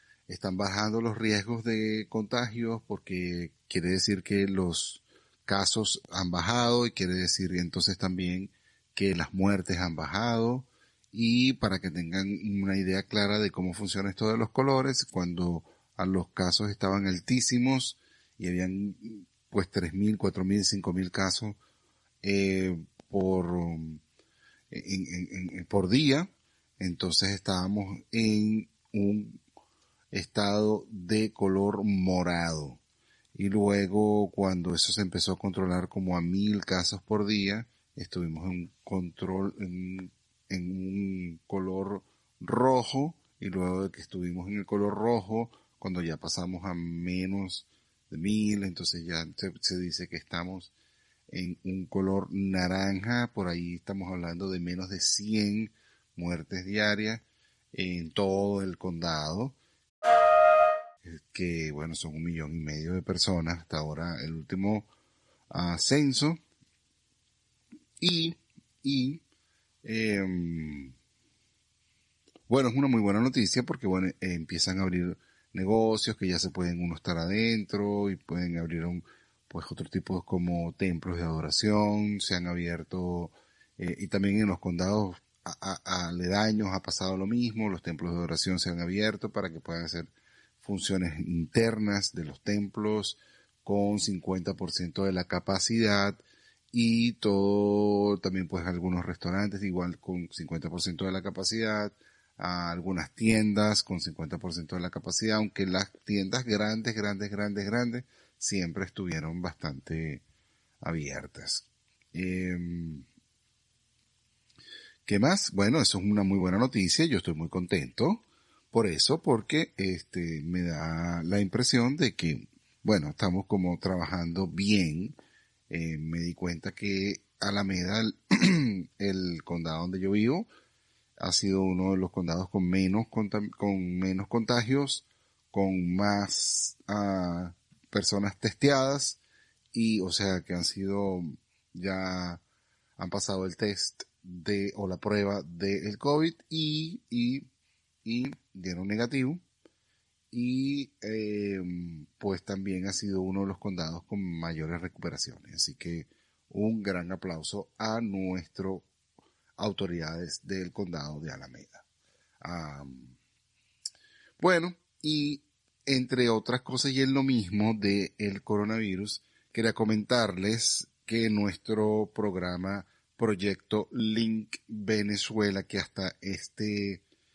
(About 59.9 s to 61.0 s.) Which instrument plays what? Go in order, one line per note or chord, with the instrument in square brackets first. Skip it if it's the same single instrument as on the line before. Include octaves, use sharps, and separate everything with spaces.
[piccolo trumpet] D#5 [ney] F5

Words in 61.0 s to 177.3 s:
que bueno, son un millón y medio de personas hasta ahora el último ascenso. Y, y em, bueno, es una muy buena noticia porque bueno, empiezan a abrir negocios que ya se pueden uno estar adentro y pueden abrir un, pues otro tipo como templos de adoración, se han abierto eh, y también en los condados aledaños ha pasado lo mismo, los templos de adoración se han abierto para que puedan ser funciones internas de los templos con 50% de la capacidad y todo, también pues algunos restaurantes igual con 50% de la capacidad, a algunas tiendas con 50% de la capacidad, aunque las tiendas grandes, grandes, grandes, grandes siempre estuvieron bastante abiertas. Eh, ¿Qué más? Bueno, eso es una muy buena noticia, yo estoy muy contento por eso, porque este me da la impresión de que, bueno, estamos como trabajando bien. Eh, me di cuenta que Alameda, el, el, condado donde yo vivo, ha sido uno de los condados con menos con menos contagios, con más uh, personas testeadas y, o sea, que han sido ya han pasado el test de o la prueba del COVID y, y y dieron negativo. Y eh, pues también ha sido uno de los condados con mayores recuperaciones. Así que un gran aplauso a nuestras autoridades del condado de Alameda. bueno, y entre otras cosas y en lo mismo del el coronavirus, quería comentarles que nuestro programa Proyecto Link Venezuela, que hasta este